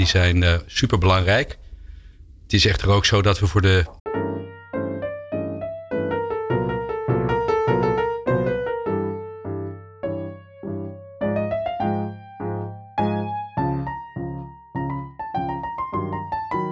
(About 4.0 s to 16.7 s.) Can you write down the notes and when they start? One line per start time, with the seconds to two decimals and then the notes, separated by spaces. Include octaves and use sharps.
4.06 A4
4.14 G2 E3 A3 C#4 A#4
4.73 G2 E3 A3 C#4 C5
5.02 D5
5.32 G2 E3 A3 C#4 D#5
5.61 E5
5.91 G2 E3 A3 C#4 B4
6.11 A#4
6.30 A4
6.50 C2 A#2 F#3 B3 A#4
6.69 A#4
6.89 A4
7.08 C2 A#2 F#3 B3 A4
7.29 A#4
7.48 A4
7.67 C2 A#2 F#3 B3 A#4
7.83 A4
7.98 A#4
8.26 C2 A#2 F#3 B3 C5
8.46 B4
8.66 A#4
8.86 G2 E3 G3 A4
9.45 G2 E3 G3
10.03 G2 E3 G3 C#5
10.63 G2 E3 G3
11.21 G#2 F3 G#3 D5
11.36 D#5
11.51 E5
11.66 F5
11.80 G#2 F3 G#3 G5
12.40 G#2 F3 G#3
12.98 G#2 F3 G#3 G#5
13.57 C#2 C#3 F3 A5
13.87 A#5
14.16 C#2 C#3 F3
14.75 C#2 C#3 F3 A#5
14.90 B5
15.19 A5
15.34 C#2 C#3 F3 G5
15.49 A#5
15.63 A#5
15.78 C6
15.93 G2 D#3 F#3 C6
16.13 A#5
16.32 A5
16.51 D#3 F#3 B5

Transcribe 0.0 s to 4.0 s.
Die zijn super belangrijk. Het is echter ook zo dat we voor de